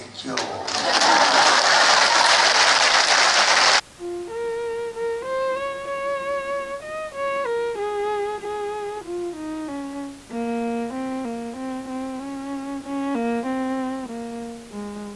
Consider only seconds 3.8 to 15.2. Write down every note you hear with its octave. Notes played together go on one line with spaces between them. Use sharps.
F4
A#4
A#4
C5
C#5
C#5
D#5
C#5
A#4
G#4
G#4
F4
D#4
C#4
A#3
C4
A#3
C4
C4
C#4
C#4
A#3
C4
A#3
G#3